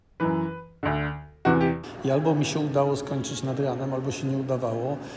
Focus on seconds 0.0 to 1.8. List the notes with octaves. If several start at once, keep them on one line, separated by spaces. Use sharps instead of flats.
F#2 E3 B4
D2 D3
E2 C3 E3 F#4
G4